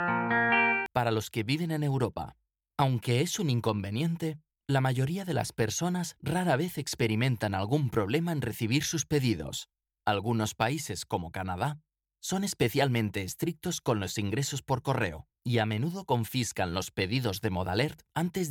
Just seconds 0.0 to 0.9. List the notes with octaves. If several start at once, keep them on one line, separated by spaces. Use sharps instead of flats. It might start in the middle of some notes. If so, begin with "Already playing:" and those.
Already playing: F3
A#2
A#3
G4